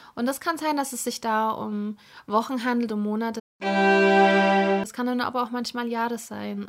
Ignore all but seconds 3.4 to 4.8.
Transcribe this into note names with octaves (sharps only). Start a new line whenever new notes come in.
G3 E4 G4